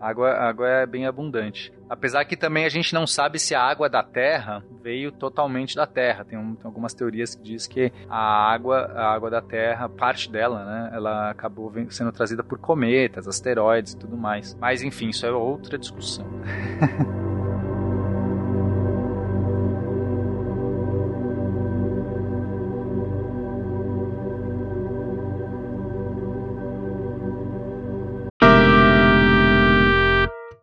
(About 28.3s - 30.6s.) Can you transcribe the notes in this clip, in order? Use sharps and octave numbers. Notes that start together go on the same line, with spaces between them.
F1 G#2 B2 D3 G4 A#4 E5 D6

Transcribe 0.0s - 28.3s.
Água, água é bem abundante. Apesar que também a gente não sabe se a água da Terra veio totalmente da Terra. Tem, um, tem algumas teorias que diz que a água, a água da Terra, parte dela, né, ela acabou sendo trazida por cometas, asteroides e tudo mais. Mas enfim, isso é outra discussão.